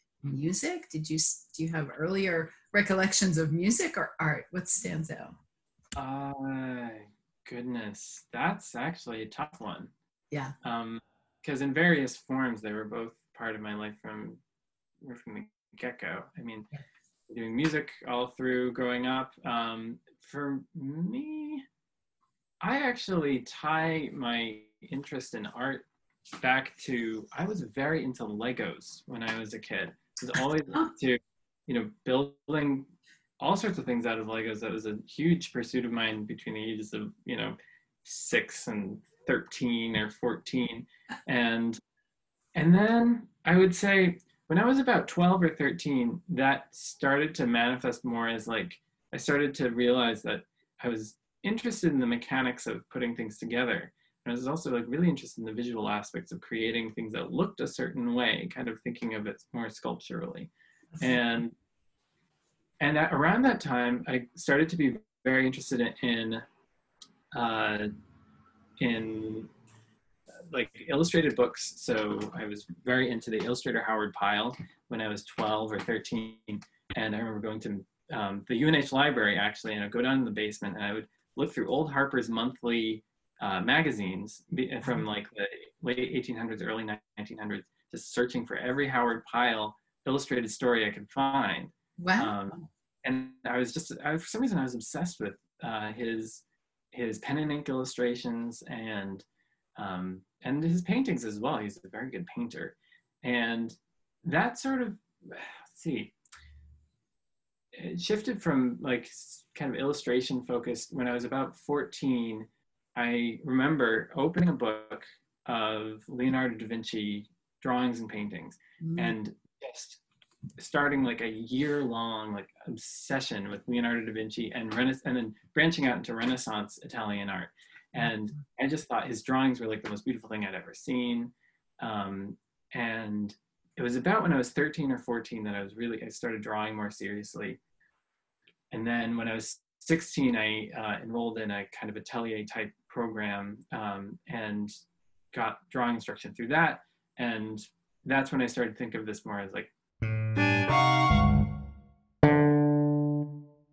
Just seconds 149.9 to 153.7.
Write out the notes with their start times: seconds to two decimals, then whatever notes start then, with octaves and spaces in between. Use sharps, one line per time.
150.02 A2
150.37 G2 D4 G#5
150.69 C3 D#4 F5 F#5 C#6
151.10 G1 C#2
152.23 D3